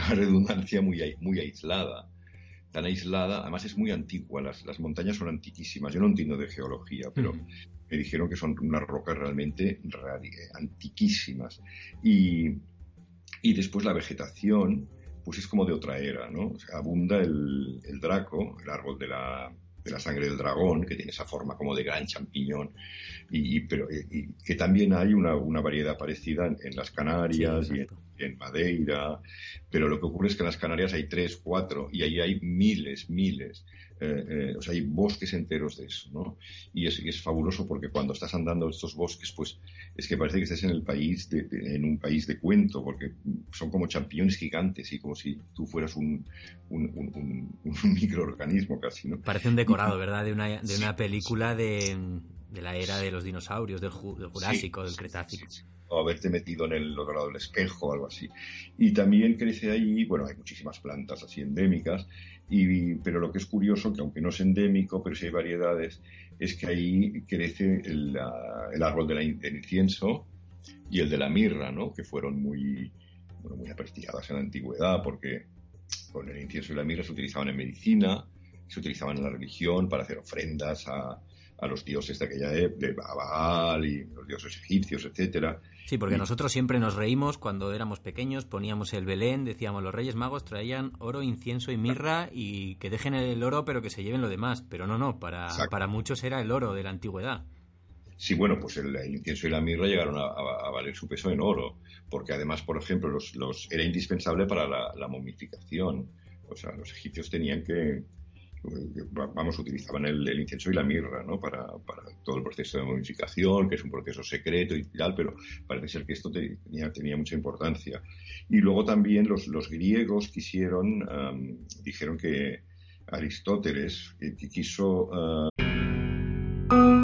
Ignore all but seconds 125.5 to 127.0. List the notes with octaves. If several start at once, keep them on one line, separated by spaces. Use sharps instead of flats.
F#1 E2 B2
B3 D#6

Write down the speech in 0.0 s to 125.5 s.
redundancia, muy aislada tan aislada, además es muy antigua, las, las montañas son antiquísimas, yo no entiendo de geología, pero me dijeron que son unas rocas realmente antiquísimas. Y, y después la vegetación, pues es como de otra era, ¿no? abunda el, el draco, el árbol de la, de la sangre del dragón, que tiene esa forma como de gran champiñón, y, pero y, que también hay una, una variedad parecida en, las Canarias y en, Madeira, pero lo que ocurre es que en las Canarias hay tres, cuatro, y ahí hay miles, miles, eh, eh, o sea, hay bosques enteros de eso, ¿no? Y es, es fabuloso porque cuando estás andando estos bosques, pues es que parece que estés en el país, de, en un país de cuento, porque son como champiñones gigantes y como si tú fueras un, un, un, microorganismo casi, ¿no? Parece un decorado, ¿verdad? De una, de una película de, de la era de los dinosaurios, del, Jurásico, del Cretácico. O haberte metido en el otro lado del espejo o algo así. Y también crece ahí, bueno, hay muchísimas plantas así endémicas, y, pero lo que es curioso, que aunque no es endémico, pero sí hay variedades, es que ahí crece el, el árbol de del incienso y el de la mirra, ¿no? Que fueron muy, bueno, muy apreciadas en la antigüedad, porque con el incienso y la mirra se utilizaban en medicina, se utilizaban en la religión para hacer ofrendas a, a los dioses de aquella época, de Baal y los dioses egipcios, etcétera. Sí, porque nosotros siempre nos reímos cuando éramos pequeños, poníamos el Belén, decíamos los Reyes Magos traían oro, incienso y mirra y que dejen el oro pero que se lleven lo demás. Pero no, no, para, para muchos era el oro de la antigüedad. Sí, bueno, pues el, incienso y la mirra llegaron a, valer su peso en oro, porque además, por ejemplo, los, los era indispensable para la, la momificación. O sea, los egipcios tenían que, vamos, utilizaban el, incienso y la mirra, ¿no? Para, para, todo el proceso de modificación, que es un proceso secreto y tal, pero parece ser que esto tenía, tenía mucha importancia. Y luego también los, los griegos quisieron, dijeron que Aristóteles, que, quiso